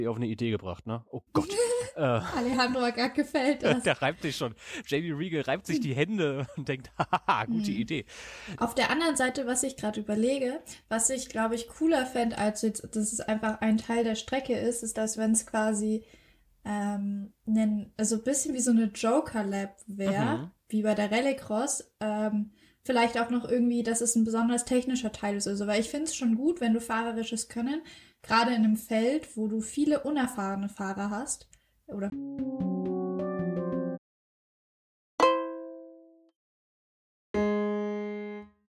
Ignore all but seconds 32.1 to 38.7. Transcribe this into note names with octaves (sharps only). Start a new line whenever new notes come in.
C#4
C4
F#3
F#4
D5
F3
C5
C4
E4 C5
G#3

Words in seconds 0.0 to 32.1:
E auf eine Idee gebracht, ne? Oh Gott. äh, Alejandro gar gefällt das. Der reibt sich schon. Jamie Regal reibt sich die Hände und denkt, haha, gute mhm. Idee. Auf der anderen Seite, was ich gerade überlege, was ich, glaube ich, cooler fände, als jetzt, dass es einfach ein Teil der Strecke ist, ist, dass wenn es quasi ähm, nen, also bisschen wie so eine Joker-Lab wäre, mhm wie bei der Rallycross, ähm, vielleicht auch noch irgendwie, dass es ein besonders technischer Teil ist. Also, weil ich finde es schon gut, wenn du fahrerisches Können, gerade in einem Feld, wo du viele unerfahrene Fahrer hast, oder